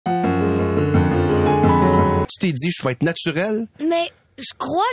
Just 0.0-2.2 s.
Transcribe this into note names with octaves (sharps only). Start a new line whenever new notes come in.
F3 F#5
F#2
G#3
F#2
D3
F2
F3
G#3
D3 G#5
F2
B5
F#3
B5
F2